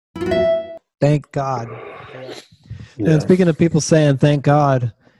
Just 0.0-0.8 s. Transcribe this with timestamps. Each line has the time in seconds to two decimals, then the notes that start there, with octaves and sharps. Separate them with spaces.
0.16 E4
0.21 F4
0.26 F#4
0.31 E5